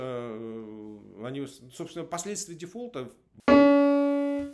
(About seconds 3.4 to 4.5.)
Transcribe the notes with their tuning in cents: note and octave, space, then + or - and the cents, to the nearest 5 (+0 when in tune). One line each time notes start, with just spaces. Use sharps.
C#4 +40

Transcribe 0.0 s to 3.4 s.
Э, они, собственно, последствия дефолта